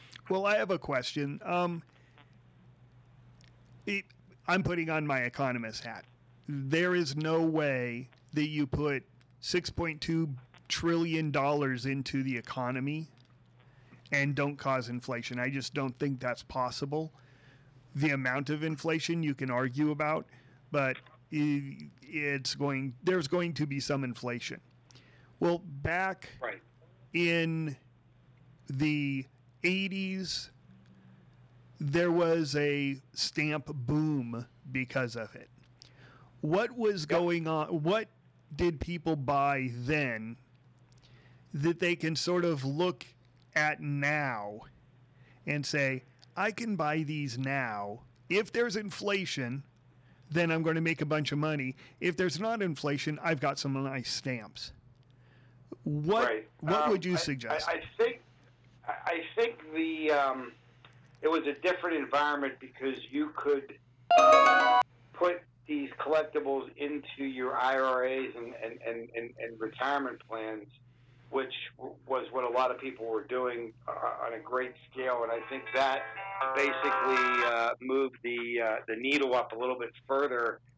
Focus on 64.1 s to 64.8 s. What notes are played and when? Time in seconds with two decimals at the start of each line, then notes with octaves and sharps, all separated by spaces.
64.11 F5
64.17 D#5 D#6
64.32 C#5
64.46 F#5
64.60 B5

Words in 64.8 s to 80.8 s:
put these collectibles into your IRAs and, and, and, and, and retirement plans, which was what a lot of people were doing uh, on a great scale. And I think that basically uh, moved the uh, the needle up a little bit further